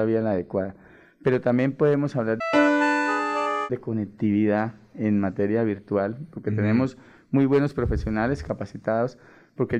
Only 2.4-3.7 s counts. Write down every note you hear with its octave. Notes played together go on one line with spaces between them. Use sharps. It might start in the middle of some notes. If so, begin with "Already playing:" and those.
Already playing: E5
D4 B4
A5
G#4
D5